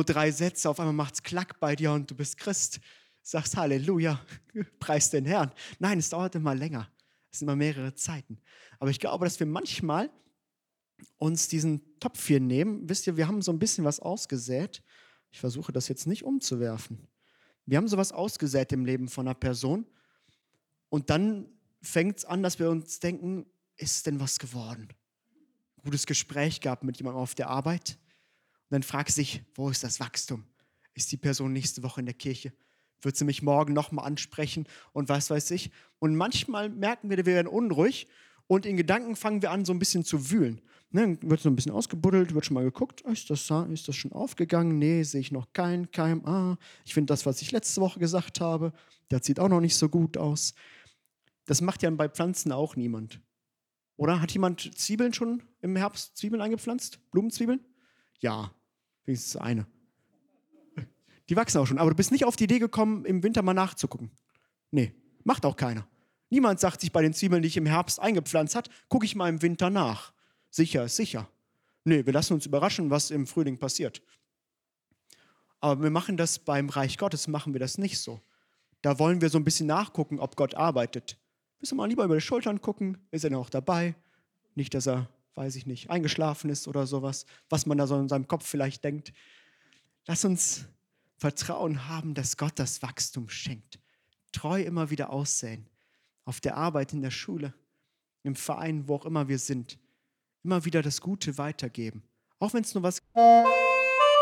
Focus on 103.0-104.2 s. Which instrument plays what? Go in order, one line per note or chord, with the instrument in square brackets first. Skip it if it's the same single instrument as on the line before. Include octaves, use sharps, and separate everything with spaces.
[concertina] A#3
C5
D5